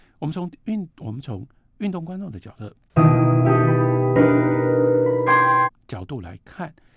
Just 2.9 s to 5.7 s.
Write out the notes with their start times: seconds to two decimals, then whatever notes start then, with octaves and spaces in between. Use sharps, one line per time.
2.96 B2 D#3 E4 D#6 D7
3.45 E4 G4 A4 D#6
3.67 B5
4.16 D4 D#4 A#4 B4
5.06 B5
5.26 G5 C6 D6 G#6 C7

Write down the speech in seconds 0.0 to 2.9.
我们从运我们从运动观众的角度